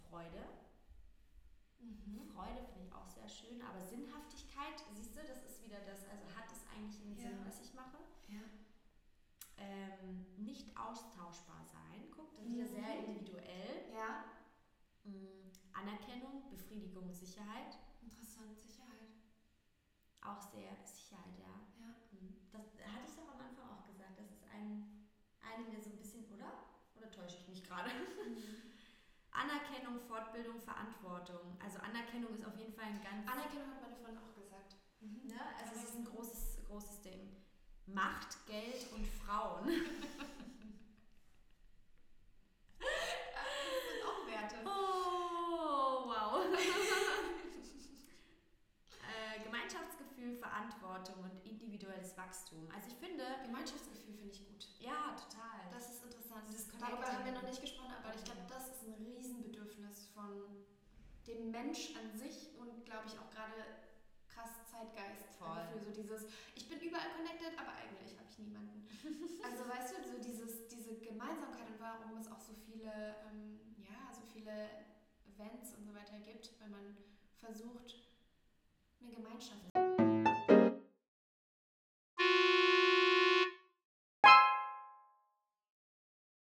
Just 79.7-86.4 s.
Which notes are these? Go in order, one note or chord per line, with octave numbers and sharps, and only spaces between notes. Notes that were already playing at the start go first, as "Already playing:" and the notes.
F#4
A2
A5
G3 A#3 C#4 G#4 C5 D#5
F4 F#4
G#5 C6 E6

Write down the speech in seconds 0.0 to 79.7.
Freude. Mhm. Freude finde ich auch sehr schön, aber Sinnhaftigkeit, siehst du, das ist wieder das, also hat es eigentlich einen Sinn, Ja. was ich mache. Ja. Ähm, nicht austauschbar sein, guck, das ist wieder Mhm. sehr individuell. Ja. Mm, Anerkennung, Befriedigung, Sicherheit. Auch sehr Sicherheit, ja. Ja. Mm, Das hatte ich doch am Anfang auch gesagt, das ist ein, eine, der so ein bisschen, oder? Oder täusche ich mich gerade? Anerkennung, Fortbildung, Verantwortung. Also Anerkennung ist auf jeden Fall ein ganz Anerkennung hat meine Freundin auch gesagt. Ne? Also es ist ein großes, großes Ding. Macht, Geld und Frauen. Das sind auch Werte. Oh, wow. äh, Gemeinschaftsgefühl, Verantwortung und individuelles Wachstum. Also ich finde, Gemeinschaftsgefühl finde ich gut. ja, total. Das ist interessant. Dieses Darüber Connecting. haben wir noch nicht gesprochen, aber ich glaube, das ist ein Riesenbedürfnis von dem Mensch an sich und glaube ich auch gerade krass Zeitgeist. Voll. Für so dieses, ich bin überall connected, aber eigentlich habe ich niemanden. Also weißt du, so dieses, diese Gemeinsamkeit und warum es auch so viele, ähm, ja, so viele Events und so weiter gibt, wenn man versucht, eine Gemeinschaft